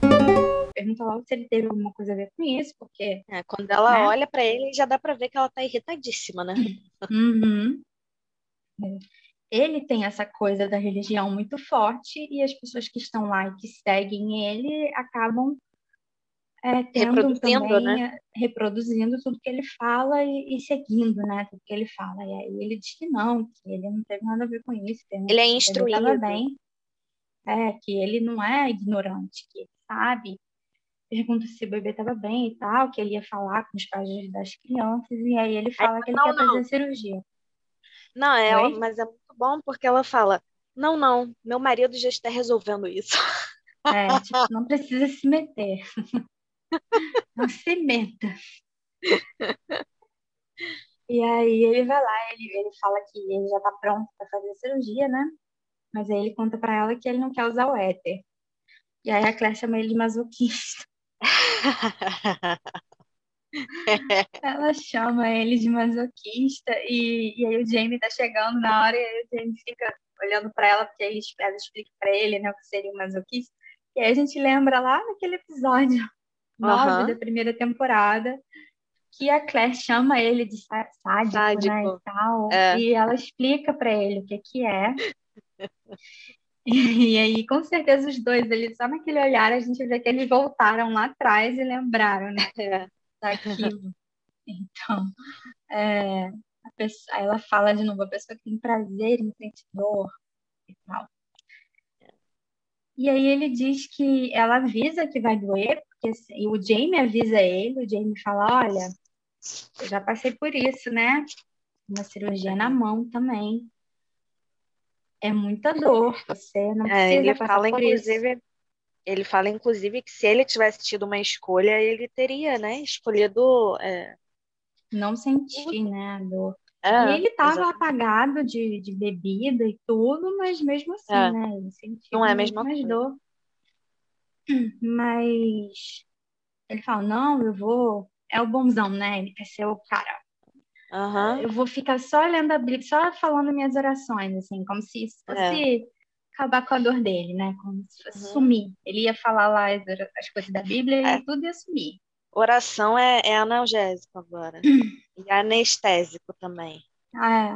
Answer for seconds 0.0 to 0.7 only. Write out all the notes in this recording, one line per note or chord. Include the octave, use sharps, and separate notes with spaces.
C#4
D5
C#4
G4
C#5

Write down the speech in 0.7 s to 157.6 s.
pergunta logo se ele teve alguma coisa a ver com isso, porque. É, quando ela né? olha para ele, já dá para ver que ela tá irritadíssima, né? Uhum. Ele tem essa coisa da religião muito forte e as pessoas que estão lá e que seguem ele acabam é, tendo também, né? reproduzindo tudo que ele fala e, e, seguindo, né, tudo que ele fala. E aí ele diz que não, que ele não teve nada a ver com isso. ele é instruído. Ele bem, é, que ele não é ignorante, que ele sabe. Pergunta se o bebê estava bem e tal, que ele ia falar com os pais das crianças, e aí ele fala que ele não, quer não. fazer cirurgia. Não, é, ela, mas é muito bom porque ela fala: não, não, meu marido já está resolvendo isso. É, tipo, não precisa se meter. Não se meta. E aí ele vai lá, ele, ele fala que ele já tá pronto para fazer a cirurgia, né? Mas aí ele conta para ela que ele não quer usar o éter. E aí a Claire chama ele de masoquista. ela chama ele de masoquista e, e aí o Jamie tá chegando na hora e o Jamie fica olhando para ela porque aí ela explica para ele, né, o que seria um masoquista. E aí a gente lembra lá naquele episódio nove da primeira temporada, que a Claire chama ele de sádico, sádico. Né, e tal, é. e ela explica para ele o que que é. E, e, aí, com certeza, os dois, eles, só naquele olhar, a gente vê que eles voltaram lá atrás e lembraram, né, é. daquilo. Então, é, a pessoa, ela fala de novo, a pessoa que tem prazer em sentir dor e tal. E aí ele diz que ela avisa que vai doer, porque, e o Jamie avisa ele, o Jamie fala, olha, eu já passei por isso, né? Uma cirurgia na mão também. É muita dor, você não é, precisa ele fala, inclusive, ele fala, inclusive, que se ele tivesse tido uma escolha, ele teria, né, escolhido. É... Não sentir, né, a dor. É, e ele estava apagado de, de bebida e tudo, mas mesmo assim, é. né? Ele sentiu Não é a mesma mais coisa. dor. Mas ele fala, não, eu vou. É o bonzão, né? Ele quer ser o cara. Uhum. Eu vou ficar só lendo a Bíblia, só falando minhas orações, assim, como se fosse é. acabar com a dor dele, né? Como se fosse uhum. sumir. Ele ia falar lá as, as coisas da Bíblia é. e tudo ia sumir. Oração é, é analgésico agora. e anestésico também. Ah,